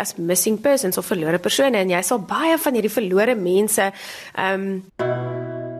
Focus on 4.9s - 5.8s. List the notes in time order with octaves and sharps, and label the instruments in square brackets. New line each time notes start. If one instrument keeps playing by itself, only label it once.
[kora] B2 E4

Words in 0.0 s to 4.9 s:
as missing persons of verlore persone en jy sal baie van hierdie verlore mense ehm um,